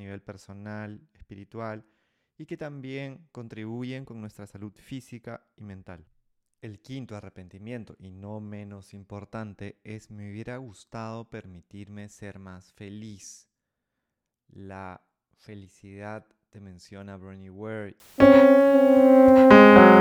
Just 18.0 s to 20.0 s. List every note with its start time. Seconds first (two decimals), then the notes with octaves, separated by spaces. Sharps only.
18.20 C4 C#4
18.72 C4
19.50 G#3
19.76 F#3